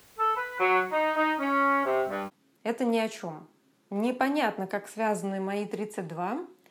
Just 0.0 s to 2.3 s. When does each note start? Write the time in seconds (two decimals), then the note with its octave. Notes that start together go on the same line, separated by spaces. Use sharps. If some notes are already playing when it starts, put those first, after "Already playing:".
0.19 A4
0.36 B4
0.60 F#3
0.91 D#4
1.16 D#4
1.39 C#4
1.85 C3
2.09 G2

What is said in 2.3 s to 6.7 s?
это ни о чем. Непонятно, как связаны мои 32